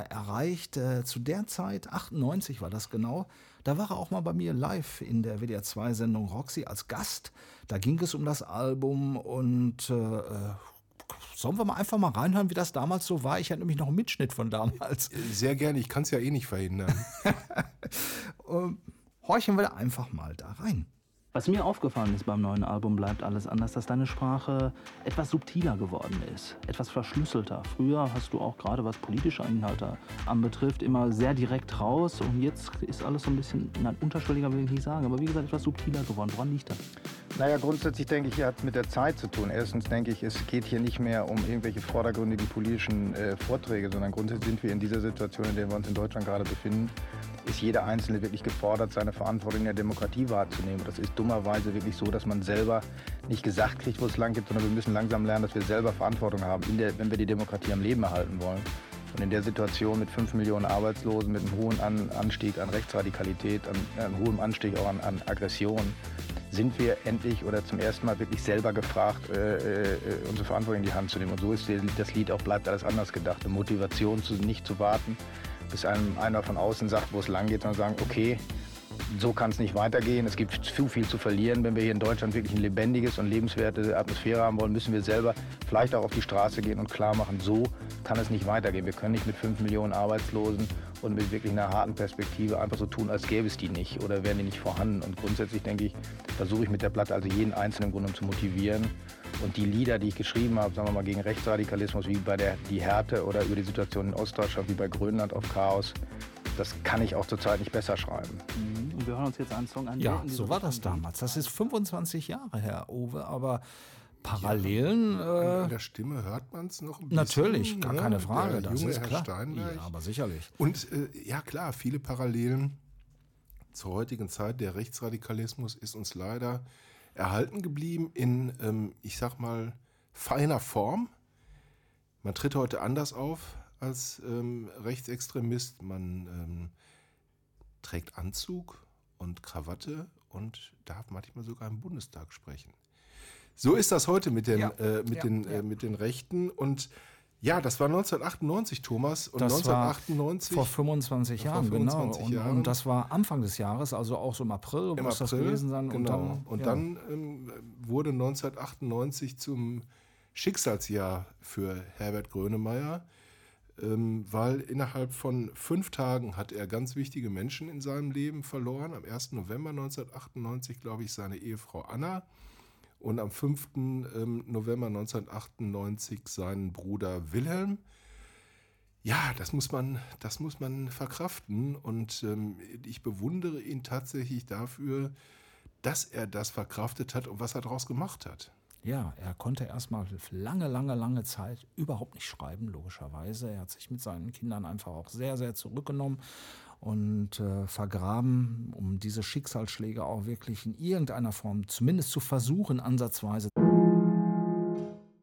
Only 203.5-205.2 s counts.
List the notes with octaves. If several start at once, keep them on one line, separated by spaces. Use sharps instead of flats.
E3 F3 G#3 F4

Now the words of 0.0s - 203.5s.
erreicht. Äh, zu der Zeit, 98 war das genau, da war er auch mal bei mir live in der WDR 2-Sendung Roxy als Gast. Da ging es um das Album und äh, äh, sollen wir mal einfach mal reinhören, wie das damals so war? Ich hatte nämlich noch einen Mitschnitt von damals. Sehr gerne, ich kann es ja eh nicht verhindern. Ähm, horchen wir einfach mal da rein. Was mir aufgefallen ist beim neuen Album bleibt alles anders, dass deine Sprache etwas subtiler geworden ist, etwas verschlüsselter. Früher hast du auch gerade was politische Inhalte anbetrifft immer sehr direkt raus und jetzt ist alles so ein bisschen, nein, unterschwelliger will ich nicht sagen, aber wie gesagt etwas subtiler geworden. Woran liegt das? Naja, grundsätzlich denke ich, hat es mit der Zeit zu tun. Erstens denke ich, es geht hier nicht mehr um irgendwelche vordergründigen politischen äh, Vorträge, sondern grundsätzlich sind wir in dieser Situation, in der wir uns in Deutschland gerade befinden, ist jeder Einzelne wirklich gefordert, seine Verantwortung in der Demokratie wahrzunehmen. Das ist dummerweise wirklich so, dass man selber nicht gesagt kriegt, wo es lang geht, sondern wir müssen langsam lernen, dass wir selber Verantwortung haben, der, wenn wir die Demokratie am Leben erhalten wollen. Und in der Situation mit 5 Millionen Arbeitslosen, mit einem hohen an Anstieg an Rechtsradikalität, an, an hohem Anstieg auch an, an Aggression, sind wir endlich oder zum ersten Mal wirklich selber gefragt, äh, äh, unsere Verantwortung in die Hand zu nehmen. Und so ist das Lied auch Bleibt alles anders gedacht. Eine Motivation, zu, nicht zu warten, bis einem einer von außen sagt, wo es lang geht, sondern sagen, okay, so kann es nicht weitergehen. Es gibt zu viel zu verlieren. Wenn wir hier in Deutschland wirklich eine lebendiges und lebenswerte Atmosphäre haben wollen, müssen wir selber vielleicht auch auf die Straße gehen und klar machen, so kann es nicht weitergehen. Wir können nicht mit 5 Millionen Arbeitslosen und mit wirklich einer harten Perspektive einfach so tun, als gäbe es die nicht oder wären die nicht vorhanden. Und grundsätzlich denke ich, versuche ich mit der Platte also jeden Einzelnen im Grunde zu motivieren. Und die Lieder, die ich geschrieben habe, sagen wir mal gegen Rechtsradikalismus, wie bei der Die Härte oder über die Situation in Ostdeutschland, wie bei Grönland auf Chaos, das kann ich auch zurzeit nicht besser schreiben. Und wir hören uns jetzt einen Song an. Ja, so war das damals. Das ist 25 Jahre her, Uwe, aber Parallelen. An Äh, der Stimme hört man es noch ein bisschen. natürlich, gar ne? keine Frage. Der Das junge ist Herr klar. Steinberg. Ja, aber sicherlich. Und äh, ja klar, viele Parallelen zur heutigen Zeit. Der Rechtsradikalismus ist uns leider erhalten geblieben in, ähm, ich sag mal, feiner Form. Man tritt heute anders auf als ähm, Rechtsextremist. Man ähm, trägt Anzug und Krawatte und darf manchmal sogar im Bundestag sprechen. So ist das heute mit den, Ja. äh, mit Ja, den, ja. Äh, mit den Rechten. Und ja, das war 1998, Thomas. Und Das 1998. war vor 25 vor Jahren, 25 genau. Und, Jahren. und das war Anfang des Jahres, also auch so im April im muss das April, gewesen sein. Genau. Und dann, ja. ähm, wurde 1998 zum Schicksalsjahr für Herbert Grönemeyer, ähm, weil innerhalb von fünf Tagen hat er ganz wichtige Menschen in seinem Leben verloren. Am 1. November 1998, glaube ich, seine Ehefrau Anna und am 5. ähm, November 1998 seinen Bruder Wilhelm. Ja, das muss man, das muss man verkraften und ähm, ich bewundere ihn tatsächlich dafür, dass er das verkraftet hat und was er daraus gemacht hat. Ja, er konnte erstmal lange, lange, lange Zeit überhaupt nicht schreiben, logischerweise. Er hat sich mit seinen Kindern einfach auch sehr, sehr zurückgenommen und äh, vergraben, um diese Schicksalsschläge auch wirklich in irgendeiner Form zumindest zu versuchen, ansatzweise